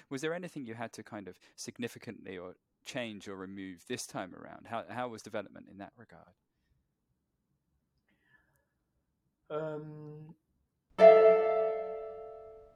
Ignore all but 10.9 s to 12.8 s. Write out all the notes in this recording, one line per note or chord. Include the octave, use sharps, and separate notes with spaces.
A4 D5 E5 F5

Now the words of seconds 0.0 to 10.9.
Was there anything you had to kind of significantly or change or remove this time around? How how was development in that regard? Um,